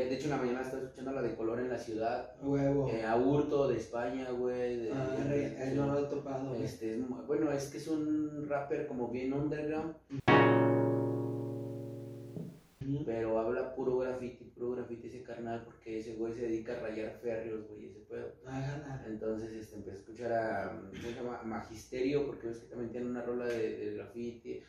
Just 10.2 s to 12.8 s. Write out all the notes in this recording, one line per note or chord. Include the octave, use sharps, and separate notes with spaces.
A#2 C#3 F#3 C#4 D#4 F#4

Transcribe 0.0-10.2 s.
De hecho, en la mañana estaba escuchando la de Color en la ciudad. Huevo. Eh, a Hurto de España, güey. Ah, ahí no lo he topado. Este, es, bueno, es que es un rapper como bien underground,